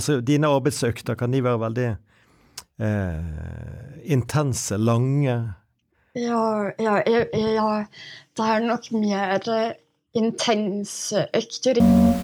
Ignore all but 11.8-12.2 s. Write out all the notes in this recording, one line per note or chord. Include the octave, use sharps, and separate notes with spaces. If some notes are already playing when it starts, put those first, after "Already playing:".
Already playing: E2 F#3 A#3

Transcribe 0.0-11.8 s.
Altså, dine arbeidsøkter, kan de være veldig eh, intense, lange? Ja, ja, ja, det er nok mer intense økter.